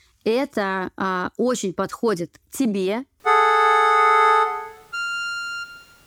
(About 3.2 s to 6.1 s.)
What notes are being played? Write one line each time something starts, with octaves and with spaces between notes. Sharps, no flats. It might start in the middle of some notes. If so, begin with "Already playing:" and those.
G#4 A4 F#5
F6